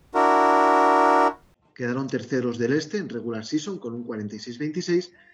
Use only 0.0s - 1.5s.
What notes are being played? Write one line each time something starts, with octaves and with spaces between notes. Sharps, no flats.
D4 E4 F#4 A#4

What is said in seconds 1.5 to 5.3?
quedaron terceros del este en regular season con un 46-26